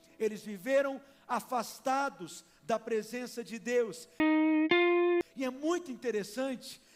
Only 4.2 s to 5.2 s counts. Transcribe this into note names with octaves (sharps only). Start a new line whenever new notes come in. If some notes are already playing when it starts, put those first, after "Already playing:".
Already playing: D#4
F4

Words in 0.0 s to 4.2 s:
eles viveram afastados da presença de Deus.